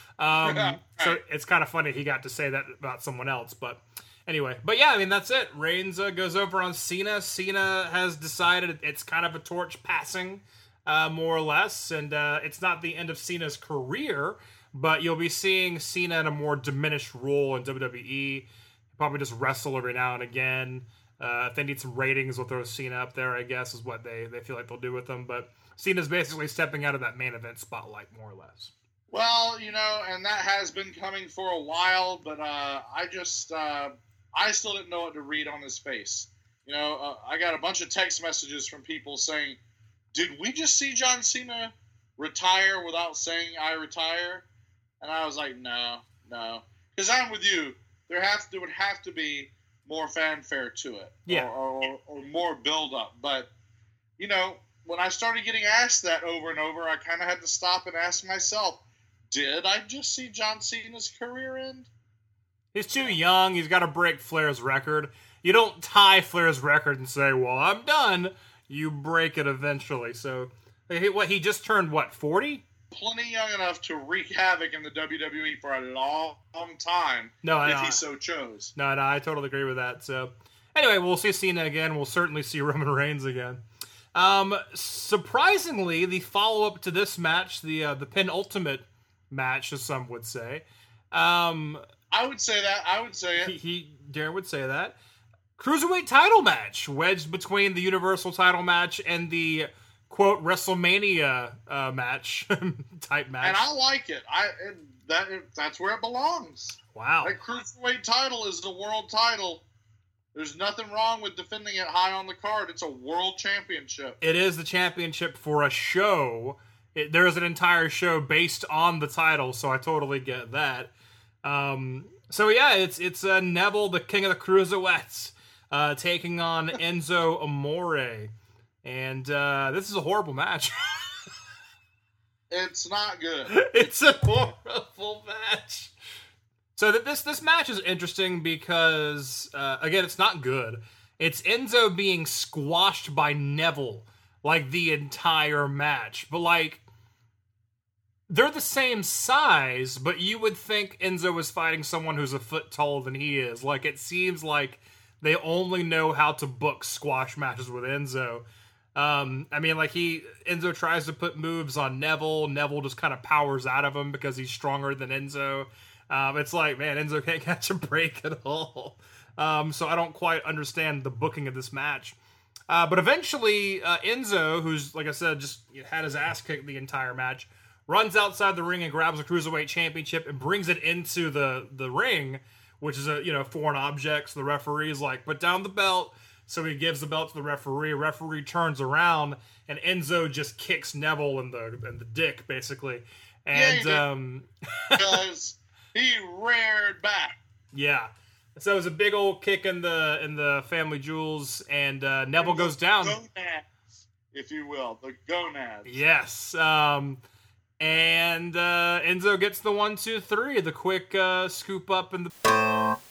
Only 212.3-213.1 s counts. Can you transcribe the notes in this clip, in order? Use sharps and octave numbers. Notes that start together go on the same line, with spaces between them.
A2 C5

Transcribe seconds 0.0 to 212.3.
Um, so it's kind of funny he got to say that about someone else, but anyway. But yeah, I mean that's it. Reigns uh, goes over on Cena. Cena has decided it's kind of a torch passing, uh, more or less, and uh, it's not the end of Cena's career, but you'll be seeing Cena in a more diminished role in WWE. Probably just wrestle every now and again. Uh, if they need some ratings, they'll throw Cena up there. I guess is what they they feel like they'll do with them. But Cena's basically stepping out of that main event spotlight, more or less. Well, you know, and that has been coming for a while, but uh, I just, uh, I still didn't know what to read on his face. You know, uh, I got a bunch of text messages from people saying, "Did we just see John Cena retire without saying I retire?" And I was like, "No, no," because I'm with you. There have there would have to be more fanfare to it, Yeah. or, or, or more build up. But you know, when I started getting asked that over and over, I kind of had to stop and ask myself, did I just see John Cena's career end? He's too young. He's got to break Flair's record. You don't tie Flair's record and say, "Well, I'm done." You break it eventually. So, what he just turned what forty? Plenty young enough to wreak havoc in the WWE for a long, long time No, I if he so chose. No, no, I totally agree with that. So, anyway, we'll see Cena again. We'll certainly see Roman Reigns again. Um, surprisingly, the follow up to this match, the uh, the penultimate match, as some would say, um, I would say that. I would say he, it. he Daryn would say that cruiserweight title match wedged between the Universal title match and the quote WrestleMania uh, match type match. And I like it. I it, that it, that's where it belongs. wow. That cruiserweight title is the world title. There's nothing wrong with defending it high on the card. It's a world championship. it is the championship for a show. It, there is an entire show based on the title, so I totally get that. Um, so yeah, it's it's uh, Neville, the king of the cruiserweights, uh, taking on Enzo Amore, and uh, this is a horrible match. It's not good. it's a horrible match. So that this this match is interesting because uh, again, it's not good. It's Enzo being squashed by Neville like the entire match, but like they're the same size, but you would think Enzo was fighting someone who's a foot taller than he is. Like it seems like they only know how to book squash matches with Enzo. Um, I mean, like he Enzo tries to put moves on Neville. Neville just kind of powers out of him because he's stronger than Enzo. Um, it's like, man, Enzo can't catch a break at all. Um, so I don't quite understand the booking of this match. Uh, but eventually, uh, Enzo, who's like I said, just had his ass kicked the entire match, runs outside the ring and grabs the cruiserweight championship and brings it into the the ring, which is a you know foreign object. So the referee's like, put down the belt. So he gives the belt to the referee. Referee turns around and Enzo just kicks Neville in the in the dick basically. And he um, because he reared back. yeah, so it was a big old kick in the in the family jewels, and uh, Neville goes down. Gonads, if you will, the gonads. Yes. Um, and uh, Enzo gets the one, two, three, the quick uh, scoop up in the